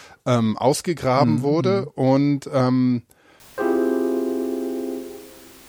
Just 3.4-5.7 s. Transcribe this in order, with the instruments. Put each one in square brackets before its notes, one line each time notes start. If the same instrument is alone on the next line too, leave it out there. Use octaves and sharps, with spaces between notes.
[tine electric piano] C4 E4 F4 G4 G#4 C5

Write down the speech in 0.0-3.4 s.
ähm, ausgegraben mhm. wurde. Mhm. Und ähm,